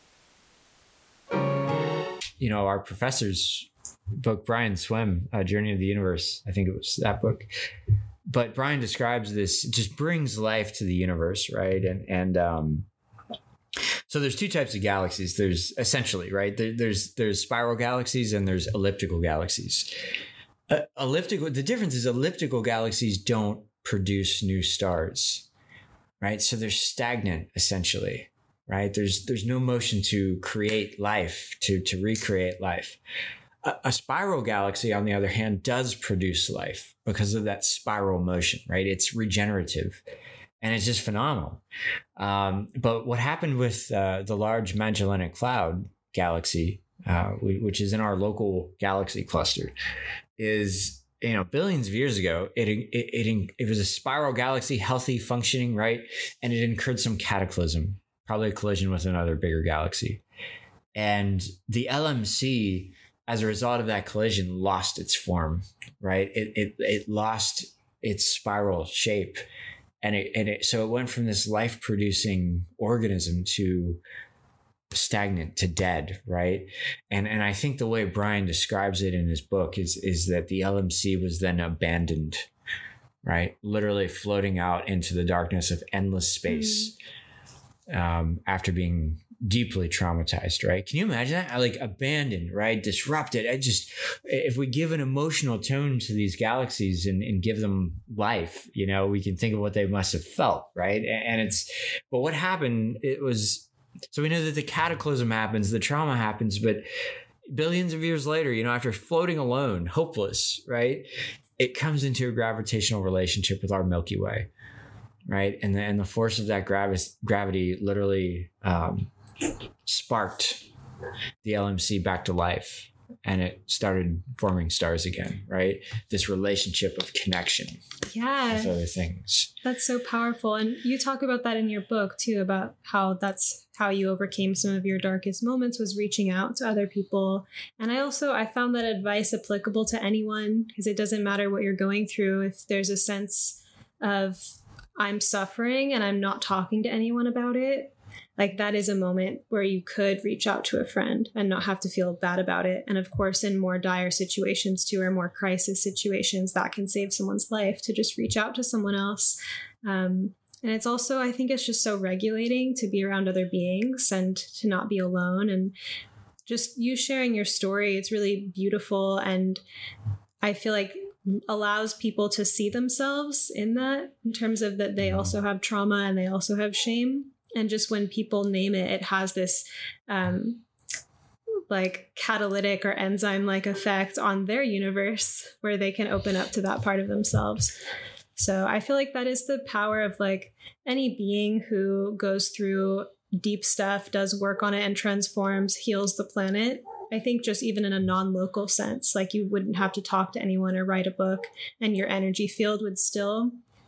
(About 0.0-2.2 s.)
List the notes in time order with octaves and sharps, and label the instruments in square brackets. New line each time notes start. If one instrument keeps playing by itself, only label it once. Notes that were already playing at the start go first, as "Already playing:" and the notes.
[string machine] C#3 [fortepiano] F3 G3 A#4 [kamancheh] C#5
[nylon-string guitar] D#3 G#4 [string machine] F#4 A4 A#5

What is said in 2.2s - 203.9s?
you know, our professor's book, Brian Swimme, uh, Journey of the Universe. I think it was that book. But Brian describes this, it just brings life to the universe, right? And, and, um, so there's two types of galaxies. There's essentially, right? There, there's, there's spiral galaxies and there's elliptical galaxies uh, elliptical the difference is elliptical galaxies don't produce new stars right? So they're stagnant essentially right? There's there's no motion to create life to to recreate life. A, a spiral galaxy on the other hand does produce life because of that spiral motion right? It's regenerative and it's just phenomenal. Um, but what happened with uh, the large magellanic cloud galaxy uh, which is in our local galaxy cluster, is you know billions of years ago it, it it it was a spiral galaxy, healthy, functioning, right, and it incurred some cataclysm, probably a collision with another bigger galaxy, and the LMC. As a result of that collision, lost its form, right? It, it, it lost its spiral shape and it, and it, so it went from this life producing organism to stagnant to dead, right? And and I think the way Brian describes it in his book is is that the LMC was then abandoned, right? Literally floating out into the darkness of endless space mm. um, after being deeply traumatized, right? Can you imagine that? Like abandoned, right? Disrupted. I just, if we give an emotional tone to these galaxies and, and give them life, you know, we can think of what they must have felt, right? And it's, but what happened, it was so we know that the cataclysm happens, the trauma happens, but billions of years later, you know, after floating alone, hopeless, right? It comes into a gravitational relationship with our Milky Way, right? And the, and the force of that gravi- gravity literally um, sparked the LMC back to life and it started forming stars again, right? This relationship of connection. Yeah. With other things. That's so powerful. And you talk about that in your book too, about how that's how you overcame some of your darkest moments was reaching out to other people. And I also I found that advice applicable to anyone because it doesn't matter what you're going through if there's a sense of I'm suffering and I'm not talking to anyone about it like that is a moment where you could reach out to a friend and not have to feel bad about it. And of course, in more dire situations too, or more crisis situations, that can save someone's life to just reach out to someone else. Um, and it's also, I think it's just so regulating to be around other beings and to not be alone. And just you sharing your story, it's really beautiful. And I feel like allows people to see themselves in that in terms of that they also have trauma and they also have shame and just when people name it, it has this um, like catalytic or enzyme like effect on their universe where they can open up to that part of themselves. So I feel like that is the power of like any being who goes through deep stuff, does work on it and transforms, heals the planet. I think just even in a non local sense, like you wouldn't have to talk to anyone or write a book, and your energy field would still